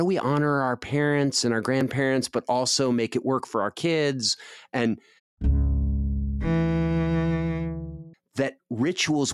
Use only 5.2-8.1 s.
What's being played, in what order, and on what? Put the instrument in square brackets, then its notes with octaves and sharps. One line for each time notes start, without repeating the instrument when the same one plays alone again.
[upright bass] G#1 C#2
[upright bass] D2 D3 [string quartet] E3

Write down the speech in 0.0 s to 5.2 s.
do we honor our parents and our grandparents, but also make it work for our kids? And